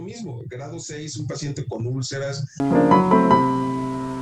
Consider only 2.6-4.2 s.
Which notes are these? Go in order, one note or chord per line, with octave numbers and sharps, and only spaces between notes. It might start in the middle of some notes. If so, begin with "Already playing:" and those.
Already playing: C#3
F3 A#3 D4
F#3 B5
A3 C4 B5
C3 B5